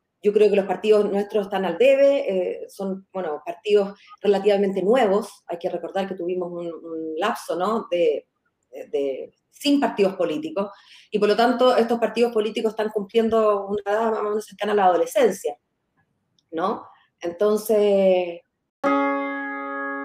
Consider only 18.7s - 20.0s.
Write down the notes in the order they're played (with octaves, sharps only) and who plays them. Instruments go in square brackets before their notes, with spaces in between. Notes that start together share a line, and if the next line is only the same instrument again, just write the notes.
[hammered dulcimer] C#4 G#4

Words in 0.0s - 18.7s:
Yo creo que los partidos nuestros están al debe, eh, son, bueno, partidos relativamente nuevos. Hay que recordar que tuvimos un, un lapso, ¿no?, de, de, sin partidos políticos. Y por lo tanto, estos partidos políticos están cumpliendo una edad más o cercana a la adolescencia, ¿no? Entonces,